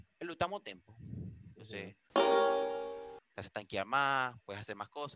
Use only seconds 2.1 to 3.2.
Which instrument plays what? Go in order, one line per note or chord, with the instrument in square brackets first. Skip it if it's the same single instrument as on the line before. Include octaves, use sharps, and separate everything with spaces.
[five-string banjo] C#4 G4 A#4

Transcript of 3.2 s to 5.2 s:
te hace tanquear más, puedes hacer más cosas.